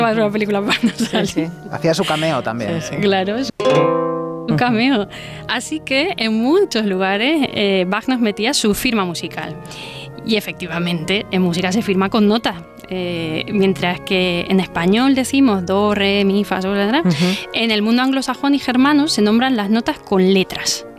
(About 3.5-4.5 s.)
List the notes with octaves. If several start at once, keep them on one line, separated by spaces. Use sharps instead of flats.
G#3
C4
D3
E3